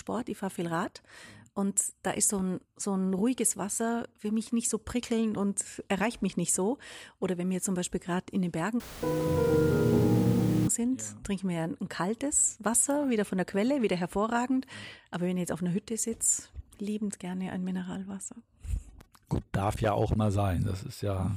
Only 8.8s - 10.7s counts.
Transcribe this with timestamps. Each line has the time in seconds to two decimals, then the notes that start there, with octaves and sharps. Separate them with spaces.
9.02 D#3 B4
9.20 B4
9.25 F1
9.36 A#4
9.48 D#3
9.53 A#4
9.70 A#2 G#4
9.93 B1
10.15 A#2
10.38 D#3